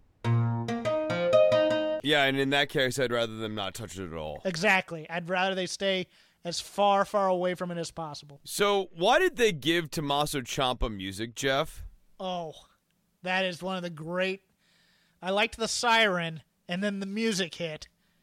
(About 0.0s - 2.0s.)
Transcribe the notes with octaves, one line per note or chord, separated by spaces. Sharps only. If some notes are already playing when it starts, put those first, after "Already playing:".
A#2
A#3
D#4
F3
D#5
D#4
D#4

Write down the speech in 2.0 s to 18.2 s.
Yeah, and in that case, I'd rather them not touch it at all. Exactly. I'd rather they stay as far, far away from it as possible. So, why did they give Tommaso Ciampa music, Jeff? Oh, that is one of the great. I liked the siren, and then the music hit,